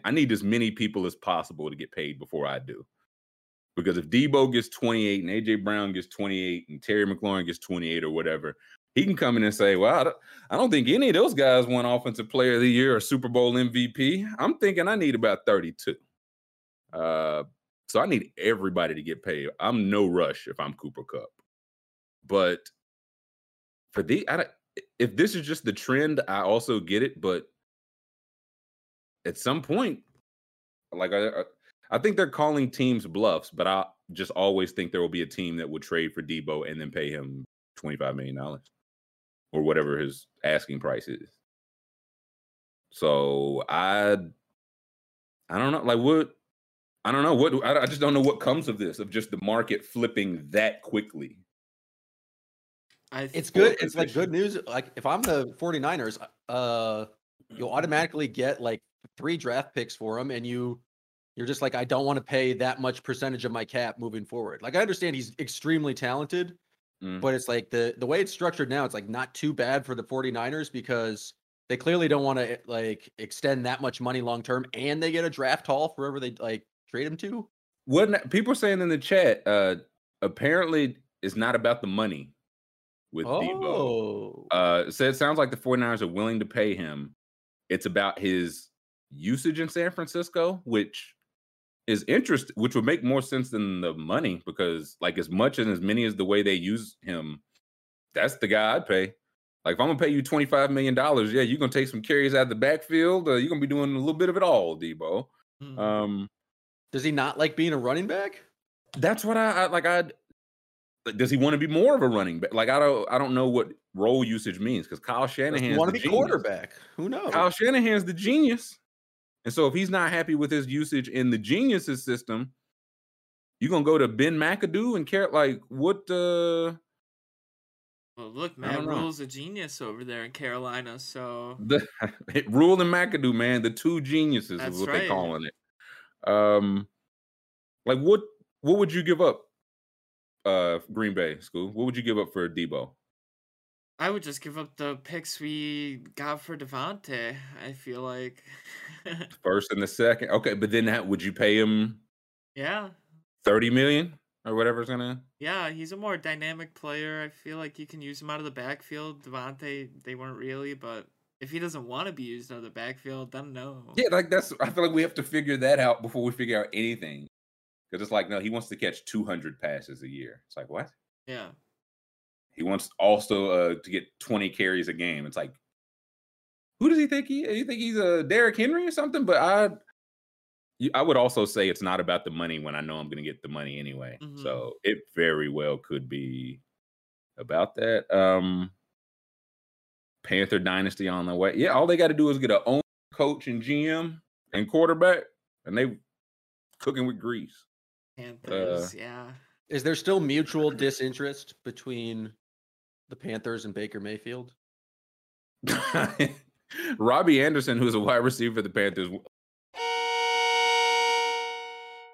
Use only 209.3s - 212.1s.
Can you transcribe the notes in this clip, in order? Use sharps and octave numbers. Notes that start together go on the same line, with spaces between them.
A#4 F#5